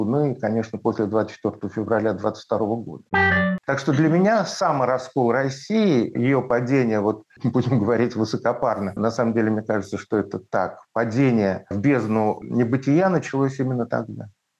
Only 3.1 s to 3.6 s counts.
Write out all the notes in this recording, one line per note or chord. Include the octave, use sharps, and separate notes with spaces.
F#2 G4
F#3 D5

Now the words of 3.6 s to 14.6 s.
Так что для меня самораскол России, ее падение, вот будем говорить высокопарно, на самом деле мне кажется, что это так, падение в бездну небытия началось именно тогда.